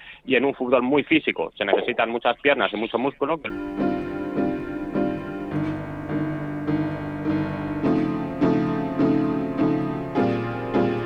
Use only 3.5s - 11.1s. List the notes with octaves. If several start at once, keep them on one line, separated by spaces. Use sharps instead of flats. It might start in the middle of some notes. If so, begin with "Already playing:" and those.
Already playing: G2 G3 F4
G2 D#3 G3 C4 F4
G2 D#3 G3 C4 F4
G2 D#3 G3 C4 F4
G1 G2 D#3
G1 G2 D#3
G1 G2 D#3
G1 G2 D#3
C#3 F3 A3 C4 D#4
C#3 F3 A3 C4 D#4
C#3 F3 A3 C4 D#4
C#3 F3 A3 C4 D#4
A#2 G3 C4 F4 G#4
A#2 G3 C4 F4 G#4